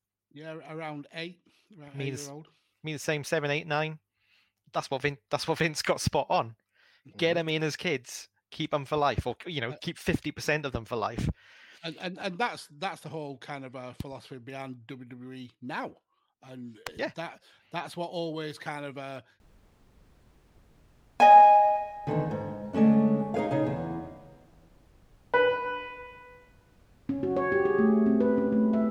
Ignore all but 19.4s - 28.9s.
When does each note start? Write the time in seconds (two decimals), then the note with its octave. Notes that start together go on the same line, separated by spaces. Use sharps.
21.20 D#5 G#5
22.07 E2 G2 D3 D#3
22.31 G#2
22.73 D3 G#3 A3 C#4 D4
23.34 D#4 G#4 B4 C#5 F5
23.51 C#3 D#4 G#4
23.67 E2
25.34 B4
27.09 C#4
27.23 F#4
27.36 C#5
27.52 G4
27.65 G#4
27.79 A3
28.06 C4
28.21 B4
28.38 C#4
28.52 A3
28.73 E5